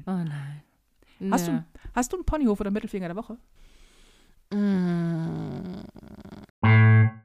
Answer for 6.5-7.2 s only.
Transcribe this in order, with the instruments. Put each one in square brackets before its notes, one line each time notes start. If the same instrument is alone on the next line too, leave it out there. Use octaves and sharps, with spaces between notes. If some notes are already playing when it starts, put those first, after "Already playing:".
[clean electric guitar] A2